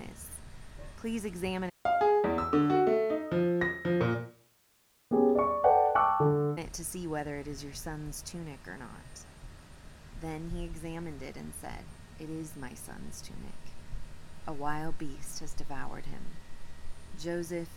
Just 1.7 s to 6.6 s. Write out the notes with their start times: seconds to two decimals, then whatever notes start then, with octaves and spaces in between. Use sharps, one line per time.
1.85 F5
2.01 G#4
2.24 E2
2.38 E6
2.53 D3
2.70 F#4
2.87 A3
3.10 D#4
3.32 F3
3.61 A#6
3.85 F3
4.01 A#2
5.11 B3 C#4 G4 G#4
5.35 D5 C#6
5.64 A4 B4 D5 F#5 G5 A5
5.95 G5 A5 C#6 D6 E6 F#6
6.20 D3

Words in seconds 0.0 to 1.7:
this. Please examine